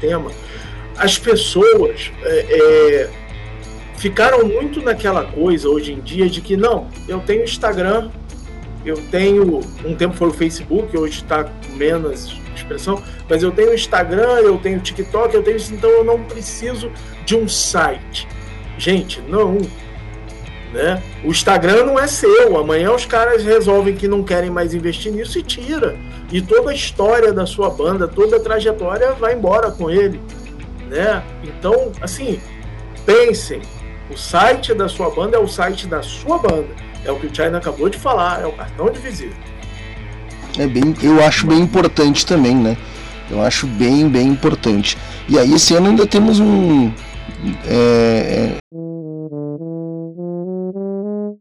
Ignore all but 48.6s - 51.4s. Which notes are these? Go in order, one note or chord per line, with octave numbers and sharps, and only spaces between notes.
E3
D#3
D3
E3
F3
F#3
G3
G#3